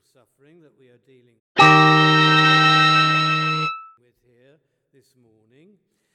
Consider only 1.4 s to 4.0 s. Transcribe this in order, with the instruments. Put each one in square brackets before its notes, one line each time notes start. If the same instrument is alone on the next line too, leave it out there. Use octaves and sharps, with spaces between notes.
[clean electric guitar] D#3 G4 [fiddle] E6 [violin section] G6 A#6